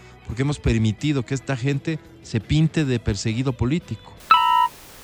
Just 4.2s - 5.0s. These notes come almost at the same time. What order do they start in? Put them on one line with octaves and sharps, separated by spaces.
E6 B5 A#5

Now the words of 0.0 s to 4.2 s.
Porque hemos permitido que esta gente se pinte de perseguido político.